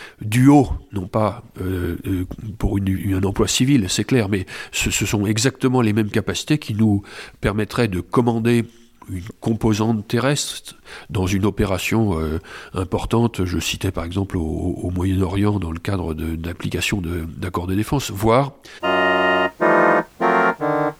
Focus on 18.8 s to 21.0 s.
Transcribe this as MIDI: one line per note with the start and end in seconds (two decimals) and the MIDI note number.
18.83 19.46 42
18.83 19.46 65
18.83 19.46 75
18.83 19.46 82
19.61 19.99 52
19.61 19.99 53
19.61 19.99 55
19.61 19.99 57
19.61 19.99 63
19.61 19.99 65
20.21 20.50 53
20.21 20.50 54
20.21 20.50 57
20.21 20.50 60
20.21 20.50 65
20.21 20.50 70
20.60 20.88 50
20.60 20.88 51